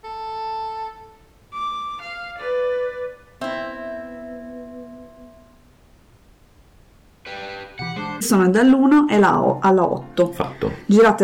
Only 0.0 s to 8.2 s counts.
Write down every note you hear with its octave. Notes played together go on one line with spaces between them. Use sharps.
A4
D6
F5
B4 D5
B3 C4 E4 E5
G4 B4
B2 E3 G4 F#5
G#3 D4 C5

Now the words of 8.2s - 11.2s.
sono dall'1 e la o- alla 8. Fatto. Girate